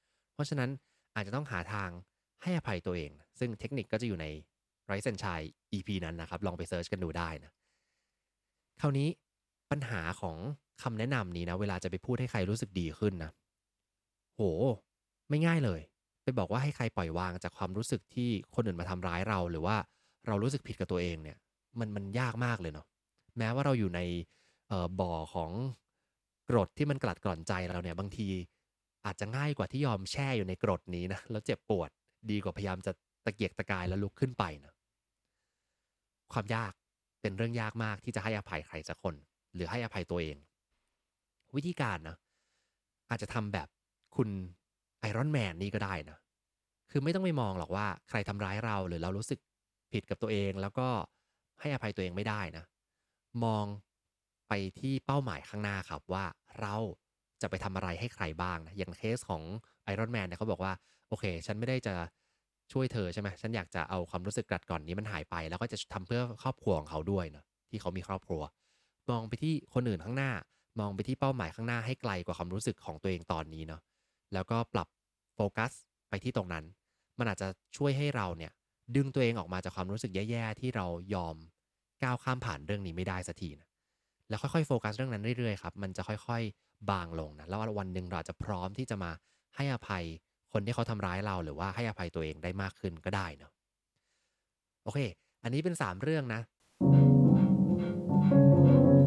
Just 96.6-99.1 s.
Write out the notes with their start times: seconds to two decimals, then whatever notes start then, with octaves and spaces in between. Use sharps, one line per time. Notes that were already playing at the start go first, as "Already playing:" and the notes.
96.81 E2 C#3 F#3
97.02 B3
97.24 G2 D#3 F#3 C4
97.66 G#2 F3
98.09 G2 D3 F#3 D4
98.31 C#3 C#4
98.52 F#2 C#3 F3 C#4
98.63 B3
98.69 C#4
98.74 C4
98.84 C#3 C#4